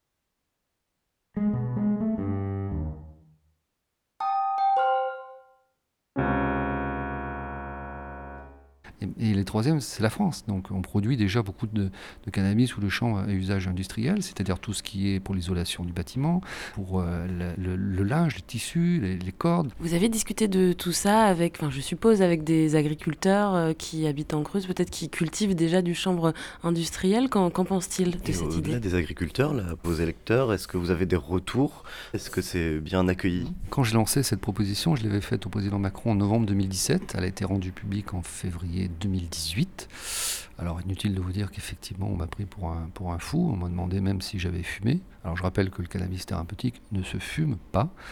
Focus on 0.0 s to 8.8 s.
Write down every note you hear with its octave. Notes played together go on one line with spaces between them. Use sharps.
G#3
B2
G#3
A3
G2
D#2
G5 A5 D#6
G5
C5 C6 F6
C#2 C3 C#4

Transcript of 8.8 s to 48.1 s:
et, et les troisièmes, c'est la France. Donc on produit déjà beaucoup de, de, cannabis ou de champs à usage industriel, c'est-à-dire tout ce qui est pour l'isolation du bâtiment, pour euh, le, le, le, linge, les tissus, les, les, cordes. Vous avez discuté de tout ça avec, enfin je suppose, avec des agriculteurs euh, qui habitent en Creuse, peut-être qui cultivent déjà du chanvre industriel. Qu'en pense-t-il de et cette idée? des agriculteurs, là, vos électeurs, est-ce que vous avez des retours? Est-ce que c'est bien accueilli? Quand j'ai lancé cette proposition, je l'avais faite au président Macron en novembre 2017. Elle a été rendue publique en février 2018. Alors inutile de vous dire qu'effectivement on m'a pris pour un, pour un fou, on m'a demandé même si j'avais fumé. Alors je rappelle que le cannabis thérapeutique ne se fume pas.